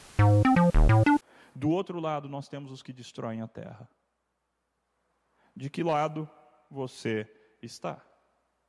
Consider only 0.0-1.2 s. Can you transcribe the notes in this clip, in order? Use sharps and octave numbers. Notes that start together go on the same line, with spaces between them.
G#2
C4
F3
D#1
A2
D4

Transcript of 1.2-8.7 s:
Do outro lado, nós temos os que destroem a terra. De que lado você está?